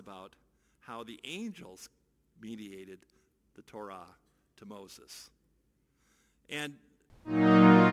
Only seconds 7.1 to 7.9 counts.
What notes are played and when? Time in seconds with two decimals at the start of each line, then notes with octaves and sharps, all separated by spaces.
7.25 A#2 F#3 D#4
7.53 F4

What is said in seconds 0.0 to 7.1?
about how the angels mediated the Torah to Moses. And